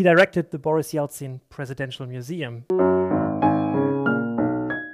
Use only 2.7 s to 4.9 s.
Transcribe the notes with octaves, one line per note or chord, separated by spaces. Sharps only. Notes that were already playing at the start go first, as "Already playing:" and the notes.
Already playing: F#3
F#2
G#1
G#1 G#5
C#3
A#2 F6
B1
G#6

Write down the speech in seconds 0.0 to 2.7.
directed the Boris Yeltsin Presidential Museum